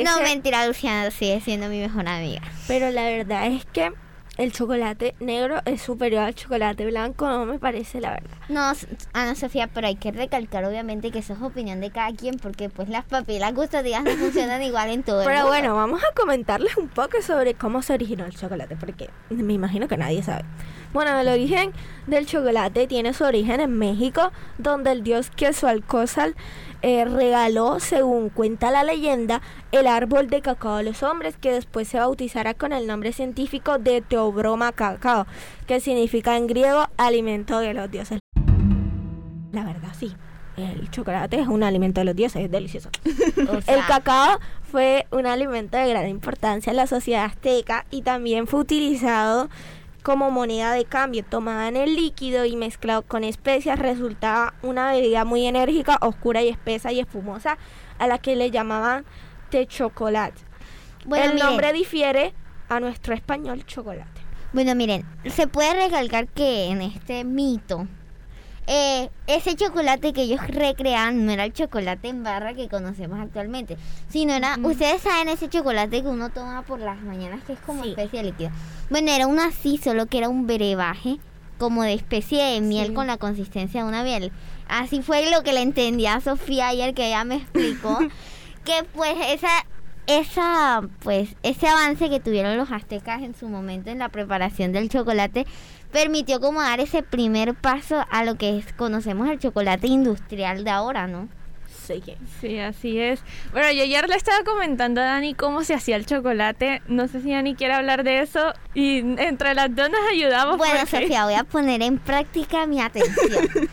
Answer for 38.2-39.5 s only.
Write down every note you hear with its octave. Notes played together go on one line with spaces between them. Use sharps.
D3
F#2
G3
E3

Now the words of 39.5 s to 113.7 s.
La verdad, sí. El chocolate es un alimento de los dioses, es delicioso. O sea. El cacao fue un alimento de gran importancia en la sociedad azteca y también fue utilizado como moneda de cambio, tomada en el líquido y mezclado con especias, resultaba una bebida muy enérgica, oscura y espesa y espumosa, a la que le llamaban té chocolate. el nombre difiere a nuestro español chocolate. Bueno, miren, se puede recalcar que en este mito eh, ese chocolate que ellos recrean no era el chocolate en barra que conocemos actualmente, sino era, ustedes saben ese chocolate que uno toma por las mañanas que es como especie de líquido. Bueno, era uno así, solo que era un brebaje como de especie de miel con la consistencia de una miel. Así fue lo que le entendí a Sofía ayer que ella me explicó que pues esa esa pues ese avance que tuvieron los aztecas en su momento en la preparación del chocolate permitió como dar ese primer paso a lo que es, conocemos el chocolate industrial de ahora, ¿no? Sí. sí, así es. Bueno, yo ayer le estaba comentando a Dani cómo se hacía el chocolate. No sé si Dani quiere hablar de eso. Y entre las dos nos ayudamos. Bueno, Sofía, voy a poner en práctica mi atención.